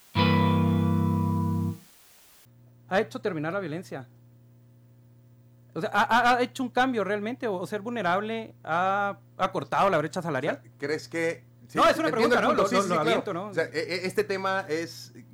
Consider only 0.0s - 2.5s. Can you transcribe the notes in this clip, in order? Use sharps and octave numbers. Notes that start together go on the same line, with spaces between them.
G2 E3 A#3 B4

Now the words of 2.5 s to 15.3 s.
ha hecho terminar la violencia. O sea, ¿ha, ha- hecho un cambio realmente? ¿O, ser vulnerable ha, ha cortado la brecha salarial? ¿Crees que.? No, es una pregunta, ¿no? Lo- sí, lo- sí, lo claro. aviento, ¿no? O sea, e- e- este tema es,